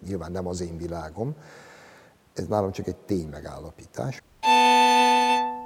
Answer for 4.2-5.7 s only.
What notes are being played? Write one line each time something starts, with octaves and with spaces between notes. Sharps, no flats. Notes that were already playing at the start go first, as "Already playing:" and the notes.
B3 A5